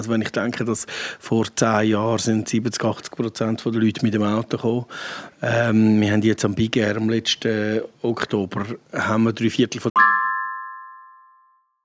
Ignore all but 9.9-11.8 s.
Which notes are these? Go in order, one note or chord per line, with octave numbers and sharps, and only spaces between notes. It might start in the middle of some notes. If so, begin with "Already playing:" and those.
C6 D6 E6 G#6 A6